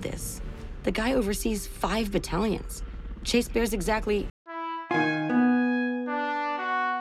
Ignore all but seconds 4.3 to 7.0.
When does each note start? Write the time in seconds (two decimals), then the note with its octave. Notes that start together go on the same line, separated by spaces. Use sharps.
4.48 E4
4.91 D#3 F4 G#5
5.30 B3 G#5
6.08 D4
6.58 F#4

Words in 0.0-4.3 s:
this. The guy oversees five battalions. Chase bears exactly